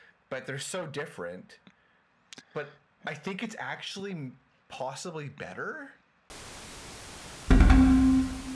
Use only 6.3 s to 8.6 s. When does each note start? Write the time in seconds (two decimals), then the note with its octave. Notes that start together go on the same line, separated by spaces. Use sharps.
7.51 C4
7.60 D4
7.70 C4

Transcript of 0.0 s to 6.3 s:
but they're so different. But I think it's actually possibly better.